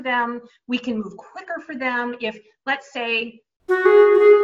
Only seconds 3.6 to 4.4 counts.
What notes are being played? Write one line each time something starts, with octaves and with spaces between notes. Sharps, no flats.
F#4
G#4
F#4
G#4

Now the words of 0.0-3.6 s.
them we can move quicker for them if let's say